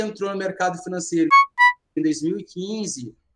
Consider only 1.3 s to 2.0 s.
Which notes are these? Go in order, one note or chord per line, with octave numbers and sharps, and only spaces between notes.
C#6
B5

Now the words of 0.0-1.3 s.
entrou no mercado financeiro